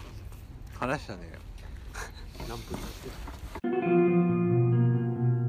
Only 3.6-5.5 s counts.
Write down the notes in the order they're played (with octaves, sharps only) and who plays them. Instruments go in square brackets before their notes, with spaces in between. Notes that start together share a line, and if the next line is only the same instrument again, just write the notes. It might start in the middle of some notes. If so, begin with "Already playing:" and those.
[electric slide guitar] B3 F4
F#4
F3 F4
F3
A#2
B2
A#3
B2
B2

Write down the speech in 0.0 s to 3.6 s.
話したね。何分になってる